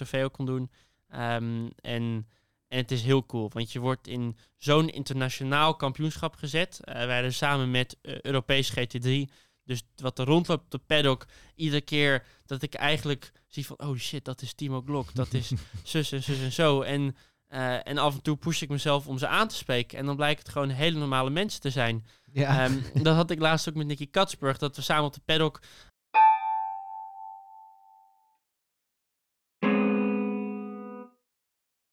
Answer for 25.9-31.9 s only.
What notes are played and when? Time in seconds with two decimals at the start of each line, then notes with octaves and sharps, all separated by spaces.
26.14 G5 A5 D#6
29.63 G#3 B3 C4 C#5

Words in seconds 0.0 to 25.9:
trofeo kon doen. Ehm, en, en het is heel cool, want je wordt in zo'n internationaal kampioenschap gezet. Eh, wij hadden samen met eh, Europees GT3. Dus wat er rondloopt op de paddock, iedere keer dat ik eigenlijk zie van, oh shit, dat is Timo Glock, dat is zus en zus en zo. En, eh, en af en toe push ik mezelf om ze aan te spreken. En dan blijkt het gewoon hele normale mensen te zijn. Ja. Ehm, dat had ik laatst ook met Nicky Katsburg, dat we samen op de paddock